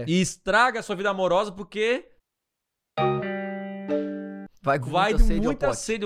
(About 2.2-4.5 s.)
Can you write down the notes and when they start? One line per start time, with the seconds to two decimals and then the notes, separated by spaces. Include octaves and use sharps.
2.98 C#2 F#4 A#4 D#5 G5
3.22 G3
3.88 D4 A4 D5